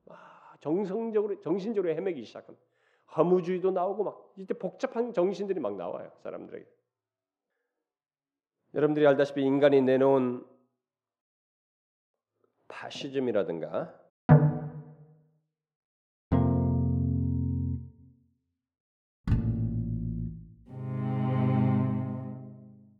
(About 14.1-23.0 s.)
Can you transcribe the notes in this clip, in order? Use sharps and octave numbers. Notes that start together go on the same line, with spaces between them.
D3 D#3 B3
F2 C3 A#3
A1 A#2
G#2 C3 G#3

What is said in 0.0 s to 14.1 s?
정성적으로 정신적으로 헤매기 시작합니다. 허무주의도 나오고 막 이때 복잡한 정신들이 막 나와요 사람들에게. 여러분들이 알다시피 인간이 내놓은 파시즘이라든가